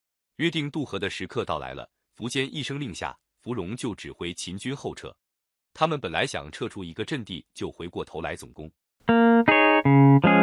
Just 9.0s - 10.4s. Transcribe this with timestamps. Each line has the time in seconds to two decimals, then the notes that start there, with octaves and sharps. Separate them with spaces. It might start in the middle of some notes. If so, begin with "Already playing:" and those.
9.09 A#3
9.48 D#4 G#4 C#5
9.85 C#3
10.24 F3 G#3 C#4 G#4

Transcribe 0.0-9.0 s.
约定渡河的时刻到来了。苻坚一声令下，芙蓉就指挥秦军后撤。他们本来想撤出一个阵地就回过头来总攻，